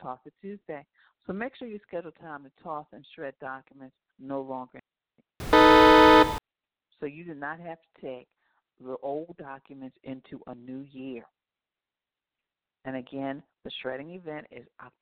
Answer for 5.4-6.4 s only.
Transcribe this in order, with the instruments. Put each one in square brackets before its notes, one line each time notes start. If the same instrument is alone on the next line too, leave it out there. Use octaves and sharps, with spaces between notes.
[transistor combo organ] D#4 A4 B4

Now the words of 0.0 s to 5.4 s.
Talk to Tuesday. So make sure you schedule time to toss and shred documents no longer.